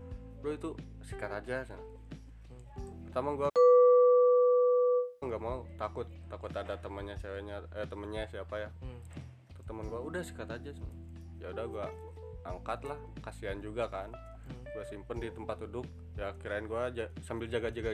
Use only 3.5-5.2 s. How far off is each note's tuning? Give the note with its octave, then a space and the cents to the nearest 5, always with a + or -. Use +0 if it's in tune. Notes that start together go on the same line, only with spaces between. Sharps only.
B4 +0 D6 -20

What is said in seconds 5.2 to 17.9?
nggak mau takut takut ada temannya ceweknya eh temennya siapa ya Hmm. Temen gua udah sikat aja sana. ya udah gua angkat lah kasihan juga kan Hmm. gua simpen di tempat duduk ya kirain gua aja sambil jaga-jaga